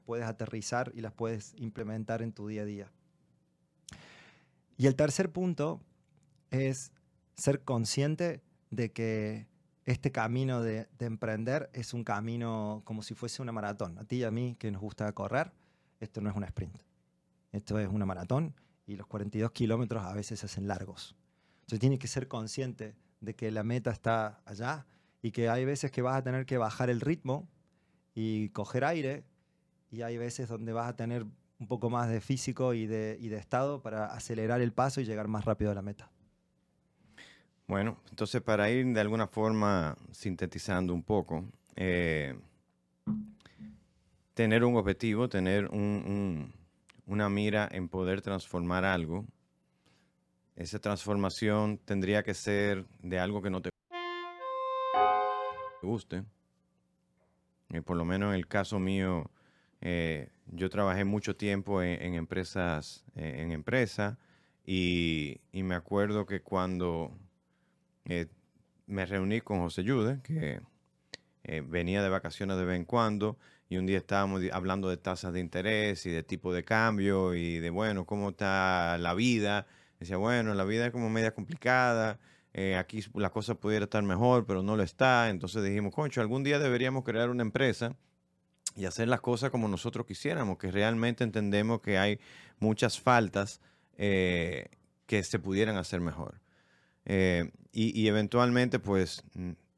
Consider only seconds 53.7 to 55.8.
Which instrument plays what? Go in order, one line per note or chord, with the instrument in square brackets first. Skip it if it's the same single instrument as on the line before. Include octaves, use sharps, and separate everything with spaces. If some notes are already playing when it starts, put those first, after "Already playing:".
[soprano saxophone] F4
C5
[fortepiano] G#4 F#5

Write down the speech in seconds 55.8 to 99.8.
guste. Eh, por lo menos en el caso mío, Eh, yo trabajé mucho tiempo en, empresas, eh, en empresa y, me acuerdo que cuando eh, me reuní con José Yude, que venía de vacaciones de vez en cuando, y un día estábamos hablando de tasas de interés y de tipo de cambio y de, bueno, cómo está la vida. Decía, bueno, la vida es como media complicada. aquí la cosa pudiera estar mejor, pero no lo está. Entonces dijimos, concho, algún día deberíamos crear una empresa y hacer las cosas como nosotros quisiéramos, que realmente entendemos que hay muchas faltas eh, que se pudieran hacer mejor. Eh, y, eventualmente, pues, mm,